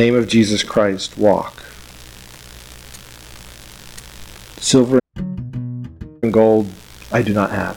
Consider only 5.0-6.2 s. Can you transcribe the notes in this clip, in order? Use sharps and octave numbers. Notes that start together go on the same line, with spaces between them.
D3 F#3
B2
B2 F#3
E2
D#3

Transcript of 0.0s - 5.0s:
name of Jesus Christ, walk. Silver